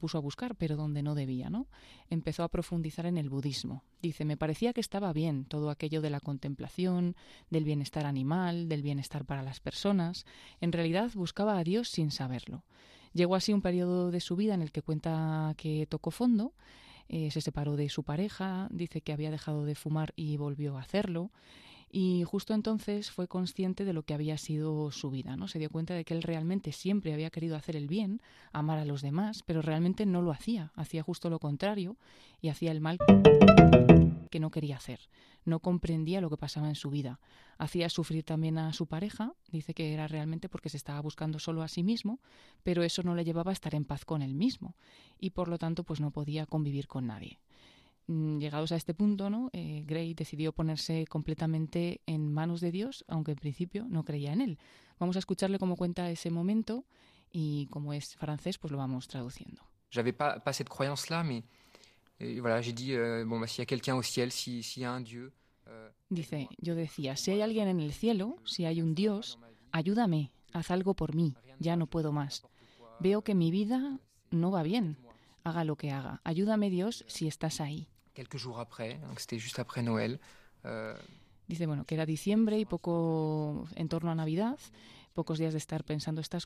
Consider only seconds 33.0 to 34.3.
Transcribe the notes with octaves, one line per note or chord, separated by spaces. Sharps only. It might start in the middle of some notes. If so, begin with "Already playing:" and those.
Already playing: D5
G2
D3
G2
E5
E2 F5
B2
E2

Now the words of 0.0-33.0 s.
puso a buscar pero donde no debía no empezó a profundizar en el budismo. Dice me parecía que estaba bien todo aquello de la contemplación del bienestar animal del bienestar para las personas. En realidad buscaba a Dios sin saberlo llegó así un periodo de su vida en el que cuenta que tocó fondo eh, se separó de su pareja, dice que había dejado de fumar y volvió a hacerlo. Y justo entonces fue consciente de lo que había sido su vida, ¿no? Se dio cuenta de que él realmente siempre había querido hacer el bien, amar a los demás, pero realmente no lo hacía, hacía justo lo contrario y hacía el mal